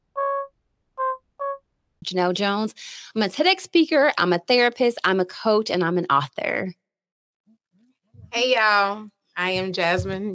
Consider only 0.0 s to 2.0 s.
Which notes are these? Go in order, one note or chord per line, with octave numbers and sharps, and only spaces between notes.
C#5
C5
C#5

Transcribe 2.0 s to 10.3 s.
Janelle Jones. I'm a TEDx speaker, I'm a therapist, I'm a coach, and I'm an author. Hey, y'all. I am Jasmine.